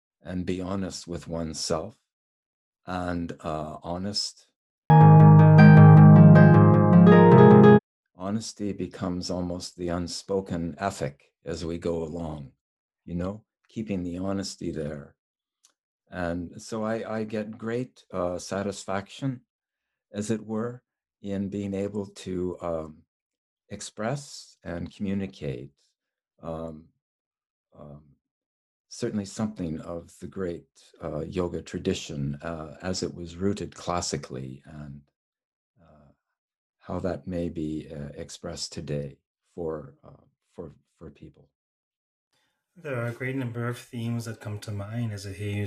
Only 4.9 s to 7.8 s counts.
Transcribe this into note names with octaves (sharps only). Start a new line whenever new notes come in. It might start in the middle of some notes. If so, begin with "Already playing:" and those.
Already playing: D#3 A#3 G#5
G#2
G#2
D#3
G#3 G5
G#2
G#2
F3
G#3 C5
G#2
G#2
F3
G#4
G#3 A#4
C3
G#4
C3
G#4